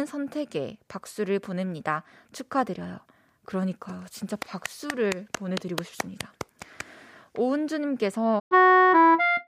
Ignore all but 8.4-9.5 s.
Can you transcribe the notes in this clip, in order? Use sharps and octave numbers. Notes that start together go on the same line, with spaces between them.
F#4
E4
F5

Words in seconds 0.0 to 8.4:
선택에 박수를 보냅니다. 축하드려요. 그러니까요. 진짜 박수를 보내드리고 싶습니다. 오은주님께서